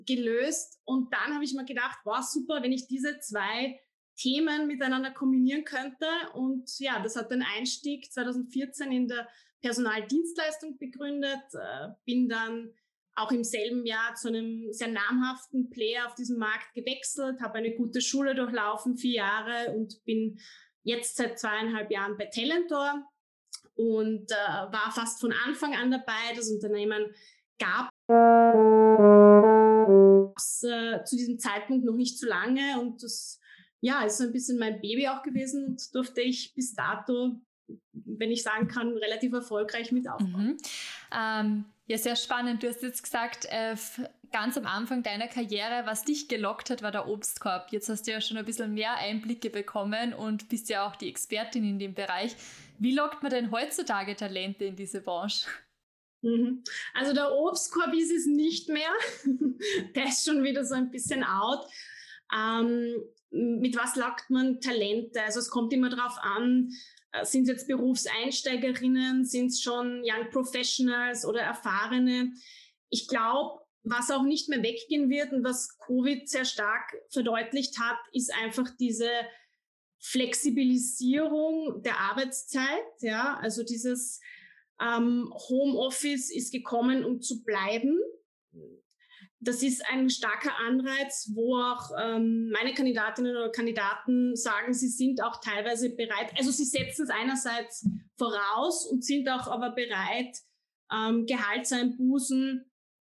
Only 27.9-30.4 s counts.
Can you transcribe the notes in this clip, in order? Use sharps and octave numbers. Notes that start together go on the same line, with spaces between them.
A#3
A3
G#3
A3
G3